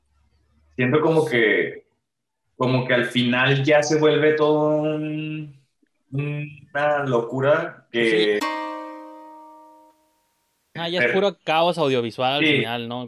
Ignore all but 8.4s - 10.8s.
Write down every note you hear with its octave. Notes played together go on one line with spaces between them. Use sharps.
D#4 C5 D5 C#6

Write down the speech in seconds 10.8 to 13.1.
Sí, ya es puro caos audiovisual al final, ¿no?